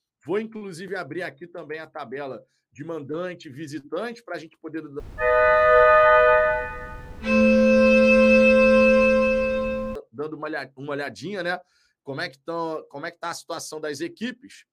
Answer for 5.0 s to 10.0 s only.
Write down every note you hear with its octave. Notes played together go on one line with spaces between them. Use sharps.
B4 D#5 A5
A3 C5